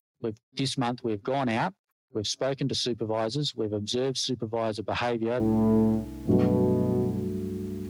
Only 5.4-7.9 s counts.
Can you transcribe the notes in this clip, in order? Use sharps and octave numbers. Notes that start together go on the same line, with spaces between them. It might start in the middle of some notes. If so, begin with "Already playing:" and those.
Already playing: C2 A2 A3 D4
G2 B2 F#3 A3 D4 F#4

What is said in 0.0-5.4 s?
we've this month we've gone out, We've spoken to supervisors. We've observed supervisor behaviour.